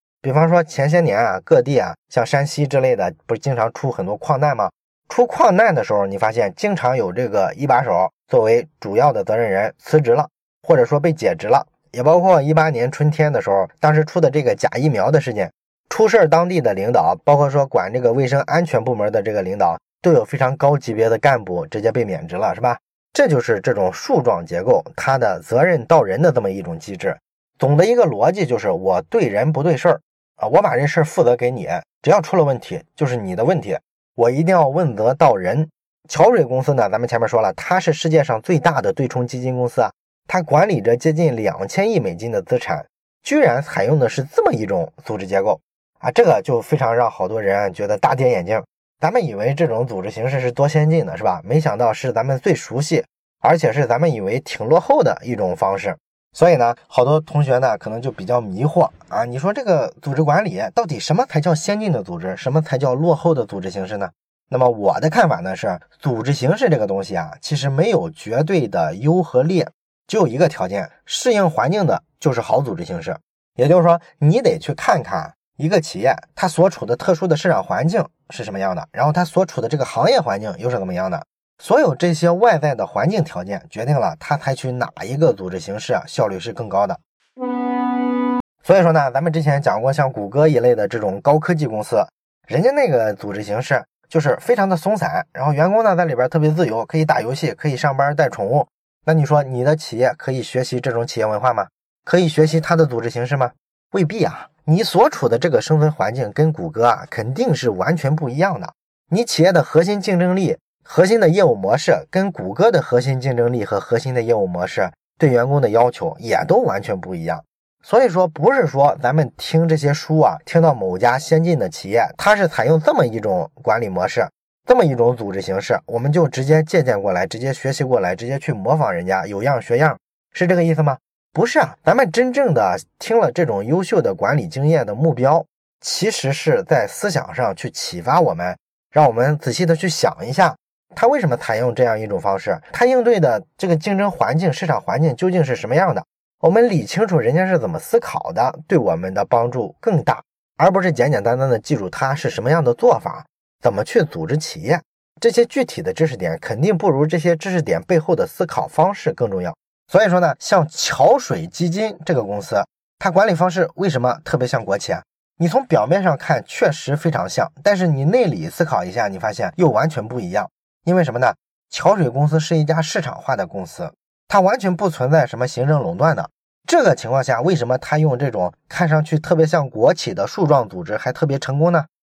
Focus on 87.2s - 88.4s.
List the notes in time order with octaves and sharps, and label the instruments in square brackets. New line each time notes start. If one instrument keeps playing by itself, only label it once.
[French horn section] B3 [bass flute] C#4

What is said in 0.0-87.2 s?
比方说前些年啊，各地啊，像山西之类的，不是经常出很多矿难吗？出矿难的时候，你发现经常有这个一把手作为主要的责任人辞职了，或者说被解职了。也包括一八年春天的时候，当时出的这个假疫苗的事件。出事儿，当地的领导，包括说管这个卫生安全部门的这个领导，都有非常高级别的干部直接被免职了，是吧？这就是这种树状结构，它的责任到人的这么一种机制。总的一个逻辑就是，我对人不对事儿啊，我把这事儿负责给你，只要出了问题就是你的问题，我一定要问责到人。桥水公司呢，咱们前面说了，它是世界上最大的对冲基金公司啊，它管理着接近两千亿美金的资产，居然采用的是这么一种组织结构。啊，这个就非常让好多人啊觉得大跌眼镜。咱们以为这种组织形式是多先进的，是吧？没想到是咱们最熟悉，而且是咱们以为挺落后的一种方式。所以呢，好多同学呢可能就比较迷惑啊。你说这个组织管理到底什么才叫先进的组织，什么才叫落后的组织形式呢？那么我的看法呢是，组织形式这个东西啊，其实没有绝对的优和劣，只有一个条件：适应环境的就是好组织形式。也就是说，你得去看看。一个企业它所处的特殊的市场环境是什么样的？然后它所处的这个行业环境又是怎么样的？所有这些外在的环境条件决定了它采取哪一个组织形式啊，效率是更高的。